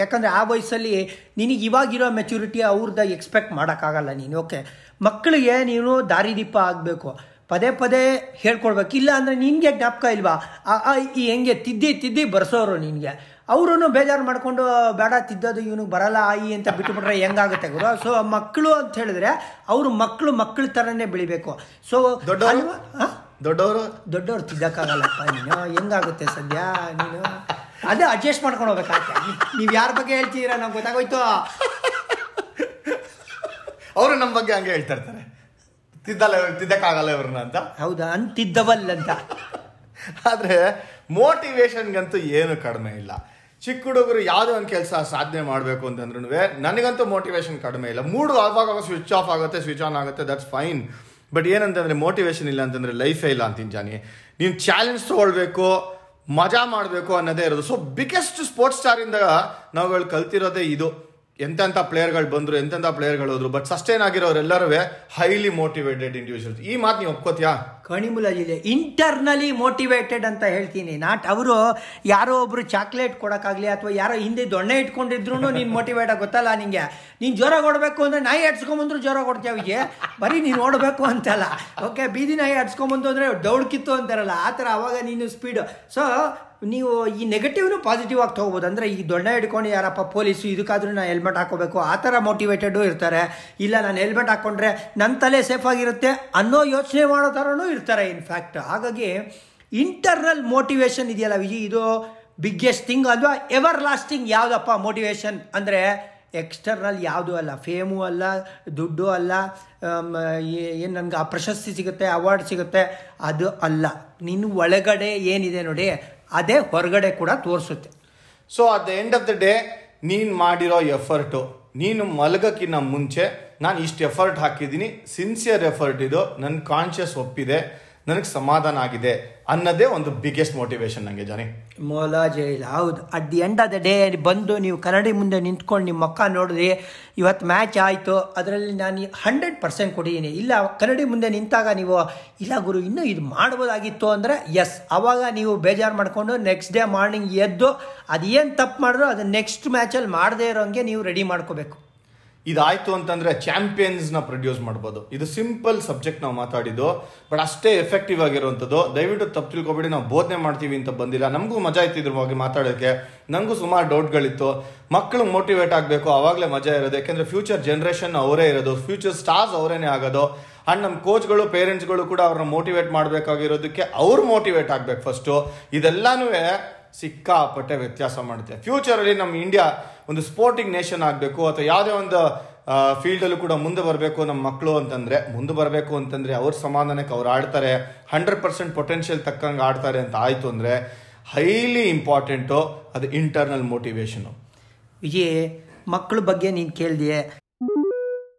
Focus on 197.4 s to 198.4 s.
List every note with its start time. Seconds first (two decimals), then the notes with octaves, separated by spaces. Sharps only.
197.61 B3
197.68 G#4
197.76 D4
197.83 G4
197.91 B4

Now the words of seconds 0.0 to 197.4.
ಯಾಕಂದರೆ ಆ ವಯಸ್ಸಲ್ಲಿ ನಿನಗೆ ಇವಾಗಿರೋ ಮೆಚುರಿಟಿ ಅವ್ರದ್ದು ಎಕ್ಸ್ಪೆಕ್ಟ್ ಮಾಡೋಕ್ಕಾಗಲ್ಲ ನೀನು. ಓಕೆ ಮಕ್ಕಳಿಗೆ ನೀನು ದಾರಿದೀಪ ಆಗಬೇಕು. ಪದೇ ಪದೇ ಹೇಳ್ಕೊಡ್ಬೇಕು. ಇಲ್ಲ ಅಂದರೆ ನಿನಗೆ ಜ್ಞಾಪಕ ಇಲ್ವಾ? ಈ ಹೆಂಗೆ ತಿದ್ದಿ ತಿದ್ದಿ ಬರ್ಸೋರು ನಿನಗೆ. ಅವರು ಬೇಜಾರು ಮಾಡಿಕೊಂಡು ಬೇಡ ತಿದ್ದೋದು ಇವನಿಗೆ ಬರಲ್ಲ ಆಯಿ ಅಂತ ಬಿಟ್ಟುಬಿಟ್ರೆ ಹೆಂಗಾಗುತ್ತೆ ಗುರು? ಸೊ ಮಕ್ಕಳು ಅಂತ ಹೇಳಿದ್ರೆ ಅವರು ಮಕ್ಕಳು ಮಕ್ಕಳ ಥರನೇ ಬೆಳಿಬೇಕು. ಸೊ ದೊಡ್ಡವರು? ದೊಡ್ಡವರು? ದೊಡ್ಡವ್ರು ತಿದ್ದಕ್ಕಾಗಲ್ಲಪ್ಪ ನೀನು? ಹೆಂಗಾಗುತ್ತೆ ಸದ್ಯ ನೀನು? ಅದೇ ಅಡ್ಜಸ್ಟ್ ಮಾಡ್ಕೊಂಡು ಹೋಗ್ಬೇಕಾಗುತ್ತೆ ನೀವು ಯಾರ ಬಗ್ಗೆ ಹೇಳ್ತೀರಾ ನಮ್ಗೆ ಗೊತ್ತಾಗೋಯ್ತು. ಅವರು ನಮ್ಮ ಬಗ್ಗೆ ಹಂಗೆ ಹೇಳ್ತಾ ಇರ್ತಾರೆ. ತಿದ್ದಲ್ಲ ತಿದ್ದಕ್ಕಾಗಲ್ಲ ಇವ್ರನ್ನ ಅಂತ? ಹೌದಾ? ಅಂತಿದ್ದವಲ್ಲ ಅಂತ ಆದ್ರೆ ಮೋಟಿವೇಶನ್ಗಂತೂ ಏನು ಕಡಿಮೆ ಇಲ್ಲ. ಚಿಕ್ಕ ಹುಡುಗರು ಯಾವುದೋ ಒಂದು ಕೆಲಸ ಸಾಧನೆ ಮಾಡಬೇಕು ಅಂತಂದ್ರೂ ನನಗಂತೂ ಮೋಟಿವೇಶನ್ ಕಡಿಮೆ ಇಲ್ಲ. ಮೂಡು ಆವಾಗ ಸ್ವಿಚ್ ಆಫ್ ಆಗುತ್ತೆ ಸ್ವಿಚ್ ಆನ್ ಆಗುತ್ತೆ ದಟ್ಸ್ ಫೈನ್ ಬಟ್ ಏನಂತಂದರೆ ಮೋಟಿವೇಶನ್ ಇಲ್ಲ ಅಂತಂದ್ರೆ ಲೈಫೇ ಇಲ್ಲ ಅಂತೀನಿ ಜಾನಿ. ನೀನು ಚಾಲೆಂಜ್ ತೊಗೊಳ್ಬೇಕು ಮಜಾ ಮಾಡಬೇಕು ಅನ್ನೋದೇ ಇರೋದು. ಸೊ ಬಿಗ್ಗೆಸ್ಟ್ ಸ್ಪೋರ್ಟ್ಸ್ ಸ್ಟಾರಿಂದ ನಾವುಗಳು ಕಲ್ತಿರೋದೇ ಇದು. ಎಂತೆಂಥ ಪ್ಲೇಯರ್ಗಳು ಬಂದರು ಎಂತೆಂಥ ಪ್ಲೇಯರ್ಗಳು ಹೋದ್ರು ಬಟ್ ಸಸ್ಟೈನ್ ಆಗಿರೋರೆಲ್ಲರೂ ಹೈಲಿ ಮೋಟಿವೇಟೆಡ್ ಇಂಡಿವಿಜುವಲ್ಸ್ ಈ ಮಾತು ನೀವು ಒಪ್ಕೋತೀಯಾ? ಕಣಿಮುಲ ಜಿಲ್ಲೆ ಇಂಟರ್ನಲಿ ಮೋಟಿವೇಟೆಡ್ ಅಂತ ಹೇಳ್ತೀನಿ. ನಾಟ್ ಅವರು ಯಾರೋ ಒಬ್ರು ಚಾಕ್ಲೇಟ್ ಕೊಡೋಕ್ಕಾಗಲಿ ಅಥವಾ ಯಾರೋ ಹಿಂದೆ ದೊಣ್ಣೆ ಇಟ್ಕೊಂಡಿದ್ರು ನೀನು ಮೋಟಿವೇಟ್ ಆಗಿ ಗೊತ್ತಲ್ಲ ನಿಂಗೆ. ನೀನು ಜ್ವರ ಕೊಡಬೇಕು ಅಂದರೆ ನಾಯಿ ಹಡ್ಸ್ಕೊಂಬಂದ್ರು ಜ್ವರ ಕೊಡ್ತೀವಿ ಅವಿಗೆ ಬರೀ ನೀನು ಓಡಬೇಕು ಅಂತಲ್ಲ. ಓಕೆ ಬೀದಿ ನಾಯಿ ಹಡ್ಸ್ಕೊಂಬಂತು ಅಂದರೆ ದೌಡ್ಕಿತ್ತು ಅಂತಾರಲ್ಲ, ಆ ಥರ ಆವಾಗ ನೀನು ಸ್ಪೀಡು ಸೊ ನೀವು ಈ ನೆಗೆಟಿವ್ನು ಪಾಸಿಟಿವ್ ಆಗಿ ತೊಗೋಬೋದು. ಅಂದರೆ ಈ ದೊಣ್ಣೆ ಹಿಡ್ಕೊಂಡು ಯಾರಪ್ಪ ಪೊಲೀಸು ಇದಕ್ಕಾದ್ರೂ ನಾನು ಹೆಲ್ಮೆಟ್ ಹಾಕೋಬೇಕು, ಆ ಥರ ಮೋಟಿವೇಟೆಡು ಇರ್ತಾರೆ. ಇಲ್ಲ, ನಾನು ಹೆಲ್ಮೆಟ್ ಹಾಕ್ಕೊಂಡ್ರೆ ನನ್ನ ತಲೆ ಸೇಫ್ ಆಗಿರುತ್ತೆ ಅನ್ನೋ ಯೋಚನೆ ಮಾಡೋ ಥರನೂ ಇನ್ಫ್ಯಾಕ್ಟ್ ಹಾಗಾಗಿ ಇಂಟರ್ನಲ್ ಮೋಟಿವೇಶನ್ ಇದೆಯಲ್ಲ ವಿಜಿ? ಇದು ಬಿಗ್ಗೆಸ್ಟ್ ಥಿಂಗ್ ಅಥವಾ ಎವರ್ ಲಾಸ್ಟಿಂಗ್ ಯಾವುದಪ್ಪ ಮೋಟಿವೇಶನ್ ಅಂದರೆ ಎಕ್ಸ್ಟರ್ನಲ್ ಯಾವುದೂ ಅಲ್ಲ. ಫೇಮು ಅಲ್ಲ, ದುಡ್ಡು ಅಲ್ಲ ಏನು ನನಗೆ ಆ ಪ್ರಶಸ್ತಿ ಸಿಗುತ್ತೆ ಅವಾರ್ಡ್ ಸಿಗುತ್ತೆ, ಅದು ಅಲ್ಲ. ನಿನ್ನ ಒಳಗಡೆ ಏನಿದೆ ನೋಡಿ, ಅದೇ ಹೊರಗಡೆ ಕೂಡ ತೋರಿಸುತ್ತೆ. So at the end of the day ನೀನು ಮಾಡಿರೋ ಎಫರ್ಟು ನೀನು ಮಲಗೋಕ್ಕಿಂತ ಮುಂಚೆ ನಾನು ಇಷ್ಟು ಎಫರ್ಟ್ ಹಾಕಿದ್ದೀನಿ ಸಿನ್ಸಿಯರ್ ಎಫರ್ಟ್ ಇದು. ನನ್ನ ಕಾನ್ಷಿಯಸ್ ಒಪ್ಪಿದೆ, ನನಗೆ ಸಮಾಧಾನ ಆಗಿದೆ ಅನ್ನೋದೇ ಒಂದು ಬಿಗ್ಗೆಸ್ಟ್ ಮೋಟಿವೇಶನ್ ನನಗೆ ಜಾನಿ. ಮೋಲಾಜೆ ಇಲ್ಲ ಹೌದು. At the end of the day ಬಂದು ನೀವು ಕನ್ನಡಿ ಮುಂದೆ ನಿಂತ್ಕೊಂಡು ನಿಮ್ಮ ಮಕ್ಕ ನೋಡಿದ್ರಿ ಇವತ್ತು ಮ್ಯಾಚ್ ಆಯಿತು, ಅದರಲ್ಲಿ ನಾನು ಹಂಡ್ರೆಡ್ ಪರ್ಸೆಂಟ್ ಕೊಟ್ಟಿದ್ದೀನಿ. ಇಲ್ಲ, ಕನ್ನಡಿ ಮುಂದೆ ನಿಂತಾಗ ನೀವು, ಇಲ್ಲ ಗುರು, ಇನ್ನೂ ಇದು ಮಾಡ್ಬೋದಾಗಿತ್ತು ಅಂದರೆ ಎಸ್ ಅವಾಗ ನೀವು ಬೇಜಾರು ಮಾಡಿಕೊಂಡು ನೆಕ್ಸ್ಟ್ ಡೇ ಮಾರ್ನಿಂಗ್ ಎದ್ದು ಅದೇನು ತಪ್ಪು ಮಾಡಿದ್ರು ಅದು ನೆಕ್ಸ್ಟ್ ಮ್ಯಾಚಲ್ಲಿ ಮಾಡದೇ ಇರೋಂಗೆ ನೀವು ರೆಡಿ ಮಾಡ್ಕೋಬೇಕು. ಇದಾಯ್ತು ಅಂತಂದ್ರೆ ಚಾಂಪಿಯನ್ಸ್ನ ಪ್ರೊಡ್ಯೂಸ್ ಮಾಡ್ಬೋದು. ಇದು ಸಿಂಪಲ್ ಸಬ್ಜೆಕ್ಟ್ ನಾವು ಮಾತಾಡಿದ್ದು, ಬಟ್ ಅಷ್ಟೇ ಎಫೆಕ್ಟಿವ್ ಆಗಿರುವಂಥದ್ದು. ದಯವಿಟ್ಟು ತಪ್ಪು ತಿಳ್ಕೊಬೇಡಿ, ನಾವು ಬೋಧನೆ ಮಾಡ್ತೀವಿ ಅಂತ ಬಂದಿಲ್ಲ. ನಮಗೂ ಮಜಾ ಇತ್ತು ಇದ್ರ ಬಗ್ಗೆ ಮಾತಾಡೋಕ್ಕೆ ನನಗೂ ಸುಮಾರು ಡೌಟ್ಗಳಿತ್ತು. ಮಕ್ಕಳು ಮೋಟಿವೇಟ್ ಆಗಬೇಕು, ಅವಾಗಲೇ ಮಜಾ ಇರೋದು. ಯಾಕೆಂದ್ರೆ ಫ್ಯೂಚರ್ ಜನ್ರೇಷನ್ ಅವರೇ ಇರೋದು. ಫ್ಯೂಚರ್ ಸ್ಟಾರ್ಸ್ ಅವರೇನೆ ಆಗೋದು. ಅಂಡ್ ನಮ್ಮ ಕೋಚ್ಗಳು ಪೇರೆಂಟ್ಸ್ಗಳು ಕೂಡ ಅವ್ರನ್ನ ಮೋಟಿವೇಟ್ ಮಾಡಬೇಕಾಗಿರೋದಕ್ಕೆ ಅವ್ರು ಮೋಟಿವೇಟ್ ಆಗಬೇಕು ಫಸ್ಟು ಇದೆಲ್ಲನೂ ಸಿಕ್ಕಾಪಟ್ಟೆ ವ್ಯತ್ಯಾಸ ಮಾಡುತ್ತೆ. ಫ್ಯೂಚರಲ್ಲಿ ನಮ್ಮ ಇಂಡಿಯಾ ಒಂದು ಸ್ಪೋರ್ಟಿಂಗ್ ನೇಷನ್ ಆಗಬೇಕು ಅಥವಾ ಯಾವುದೇ ಒಂದು ಫೀಲ್ಡಲ್ಲೂ ಕೂಡ ಮುಂದೆ ಬರಬೇಕು ನಮ್ಮ ಮಕ್ಕಳು ಅಂತಂದರೆ, ಮುಂದೆ ಬರಬೇಕು ಅಂತಂದರೆ ಅವ್ರ ಸಮಾಧಾನಕ್ಕೆ ಅವ್ರು ಆಡ್ತಾರೆ. ಹಂಡ್ರೆಡ್ ಪರ್ಸೆಂಟ್ ಪೊಟೆನ್ಷಿಯಲ್ ತಕ್ಕಂಗೆ ಆಡ್ತಾರೆ ಅಂತ ಆಯಿತು ಅಂದರೆ ಹೈಲಿ ಇಂಪಾರ್ಟೆಂಟು ಅದು ಇಂಟರ್ನಲ್ ಮೋಟಿವೇಶನು ವಿಜಯ್ ಮಕ್ಕಳ ಬಗ್ಗೆ ನೀನು ಕೇಳಿದೆ